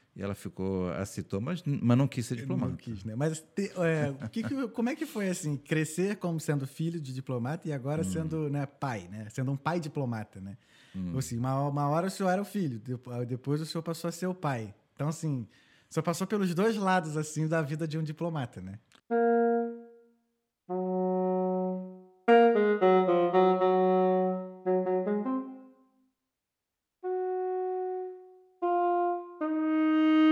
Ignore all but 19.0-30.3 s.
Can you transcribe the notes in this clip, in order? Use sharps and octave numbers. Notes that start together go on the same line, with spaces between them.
A#3
F#3
A#3
G#3
F#3
F3
F#3
F#3
F#3
F#3
G#3
C4
F#4
F4
D#4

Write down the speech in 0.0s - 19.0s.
e ela ficou, aceitou, mas, mas não quis ser diplomata. Não quis, né? Mas te, é, que que, como é que foi assim, crescer como sendo filho de diplomata e agora hum. sendo né, pai, né? Sendo um pai diplomata, né? Hum. Assim, uma, uma hora o senhor era o filho, depois o senhor passou a ser o pai. Então, assim, o senhor passou pelos dois lados assim da vida de um diplomata, né?